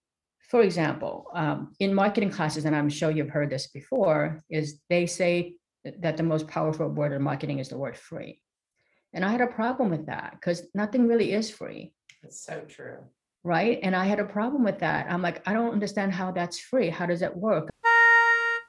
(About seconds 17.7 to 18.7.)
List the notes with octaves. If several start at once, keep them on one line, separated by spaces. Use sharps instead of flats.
A#4 A#5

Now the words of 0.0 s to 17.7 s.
For example, um, in marketing classes, and I'm sure you've heard this before, is they say that the most powerful word in marketing is the word free. And I had a problem with that because nothing really is free, It's so true. right? And I had a problem with that. I'm like, I don't understand how that's free. How does that work?